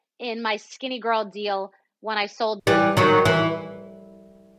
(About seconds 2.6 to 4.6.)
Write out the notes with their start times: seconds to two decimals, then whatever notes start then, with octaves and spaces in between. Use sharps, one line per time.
2.67 E3 G3
2.97 D#3 F#3
3.25 E3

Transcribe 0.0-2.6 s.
in my Skinnygirl deal when I sold